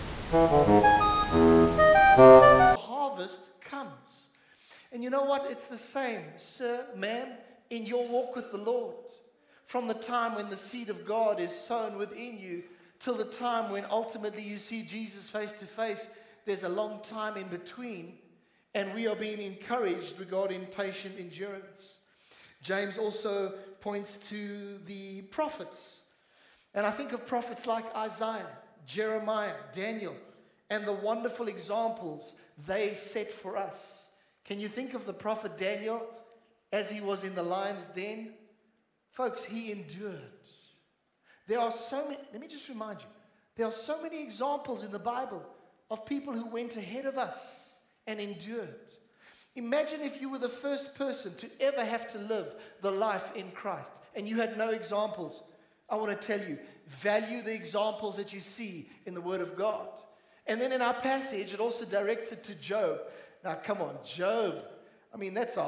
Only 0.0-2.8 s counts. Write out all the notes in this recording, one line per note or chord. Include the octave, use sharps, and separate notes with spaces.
E3
D3
G#2
G#5
D#6
E2
D#5
G5
C3
D5
F#5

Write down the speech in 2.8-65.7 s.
harvest comes. And you know what? It's the same, sir, ma'am, in your walk with the Lord. From the time when the seed of God is sown within you till the time when ultimately you see Jesus face to face, there's a long time in between. And we are being encouraged regarding patient endurance. James also points to the prophets. And I think of prophets like Isaiah, Jeremiah, Daniel, and the wonderful examples they set for us. Can you think of the prophet Daniel as he was in the lion's den? Folks, he endured. There are so many, let me just remind you, there are so many examples in the Bible of people who went ahead of us and endured. Imagine if you were the first person to ever have to live the life in Christ and you had no examples. I want to tell you, value the examples that you see in the Word of God. And then in our passage, it also directs it to Job. Now, come on, Job. I mean, that's a